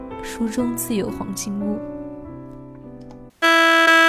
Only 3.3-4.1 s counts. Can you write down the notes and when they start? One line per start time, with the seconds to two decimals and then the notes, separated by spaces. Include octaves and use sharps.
3.43 E4
3.87 E4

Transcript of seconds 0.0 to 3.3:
，“书中自有黄金屋”。